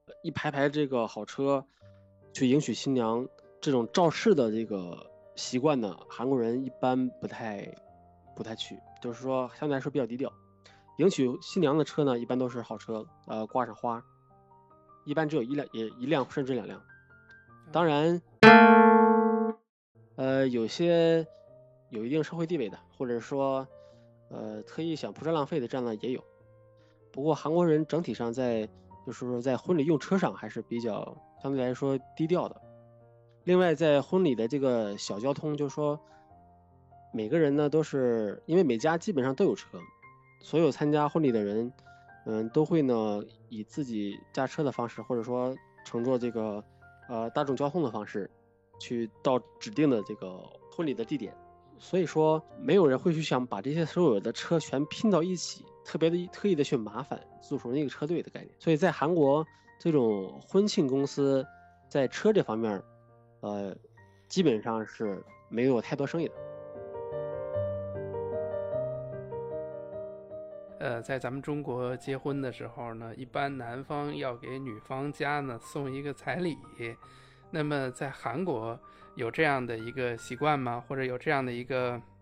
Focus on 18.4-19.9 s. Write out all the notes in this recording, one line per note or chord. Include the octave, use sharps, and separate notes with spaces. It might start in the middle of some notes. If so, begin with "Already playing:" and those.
A3 A#3